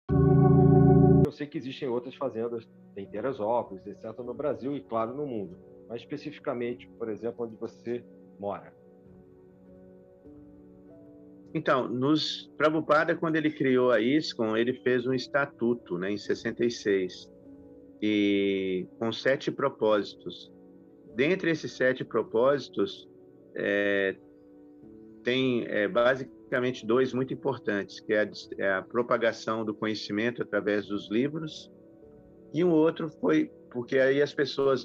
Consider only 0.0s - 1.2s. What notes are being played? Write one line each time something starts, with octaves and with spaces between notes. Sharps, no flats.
E2 C#3 G3 F#4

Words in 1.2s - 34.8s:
eu sei que existem outras fazendas, tem Teresópolis, etc., no Brasil e, claro, no mundo. Mas especificamente, por exemplo, onde você mora. Então, nos Prabhupada, quando ele criou a ISKCON, ele fez um estatuto, né, em 66, e com sete propósitos. Dentre esses sete propósitos, é, tem é, basicamente dois muito importantes, que é a, é a, propagação do conhecimento através dos livros, e um outro foi porque aí as pessoas